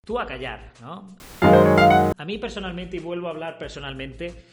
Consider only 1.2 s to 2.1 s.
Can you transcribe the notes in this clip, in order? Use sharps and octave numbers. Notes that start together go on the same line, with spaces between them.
F#2 D#3 G#3 F5
C5
C#5
F5
F#5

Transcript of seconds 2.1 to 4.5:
A mí personalmente, y vuelvo a hablar personalmente,